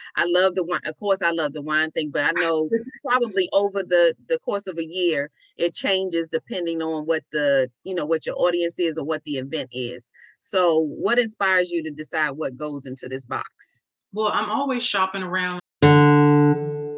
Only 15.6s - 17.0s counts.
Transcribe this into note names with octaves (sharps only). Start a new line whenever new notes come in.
D3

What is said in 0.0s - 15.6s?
I love the wine. Of course, I love the wine thing, but I know probably over the the course of a year, it changes depending on what the you know what your audience is or what the event is. So, what inspires you to decide what goes into this box? Well, I'm always shopping around.